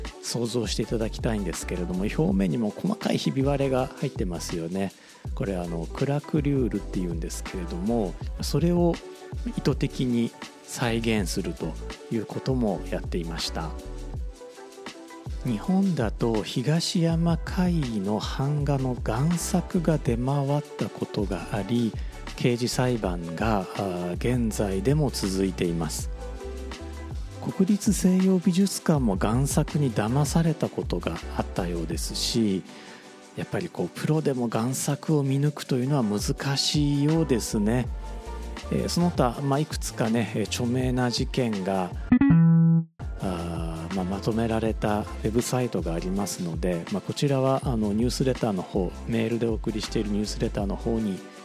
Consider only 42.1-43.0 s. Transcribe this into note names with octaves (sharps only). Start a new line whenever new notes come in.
B3
C#4
E3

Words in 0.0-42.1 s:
想像していただきたいんですけれども表面にも細かいひび割れが入ってますよね。これあのクラクリュールっていうんですけれどもそれを意図的に再現するということもやっていました。日本だと東山海の版画の贋作が出回ったことがあり刑事裁判が現在でも続いています。国立西洋美術館も贋作に騙されたことがあったようですしやっぱりこうプロでも贋作を見抜くというのは難しいようですね、えー、その他、まあ、いくつかね著名な事件が